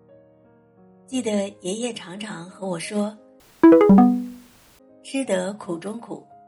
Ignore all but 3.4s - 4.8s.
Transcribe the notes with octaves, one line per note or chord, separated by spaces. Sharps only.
E4
B4
G#4
G3
B3